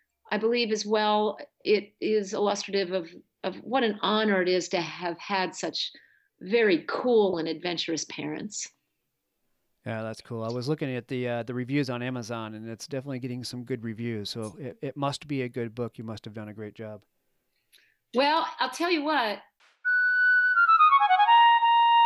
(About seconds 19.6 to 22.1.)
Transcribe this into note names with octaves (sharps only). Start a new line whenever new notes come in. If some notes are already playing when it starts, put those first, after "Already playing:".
F#6
F6
E6
D#6
C#6
G#5
F#5
G#5
A#5
A#5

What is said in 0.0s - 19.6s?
I believe as well, it is illustrative of of what an honor it is to have had such very cool and adventurous parents. Yeah, that's cool. I was looking at the uh, the reviews on Amazon, and it's definitely getting some good reviews. So it, it must be a good book. You must have done a great job. Well, I'll tell you what